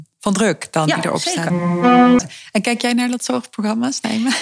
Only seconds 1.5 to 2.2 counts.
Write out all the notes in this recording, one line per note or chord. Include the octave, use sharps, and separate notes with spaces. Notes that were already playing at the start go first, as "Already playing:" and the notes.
Already playing: F3
B3